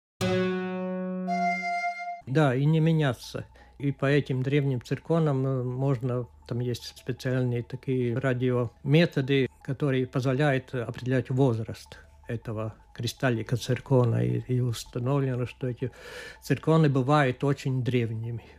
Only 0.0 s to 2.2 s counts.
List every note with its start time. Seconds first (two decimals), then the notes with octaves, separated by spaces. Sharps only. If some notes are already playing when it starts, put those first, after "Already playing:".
0.21 F#3
1.27 F5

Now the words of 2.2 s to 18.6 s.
Да, и не меняться. И по этим древним цирконам э, можно, там есть специальные такие радиометоды, которые позволяют определять возраст этого кристаллика циркона и, и установлено, что эти цирконы бывают очень древними.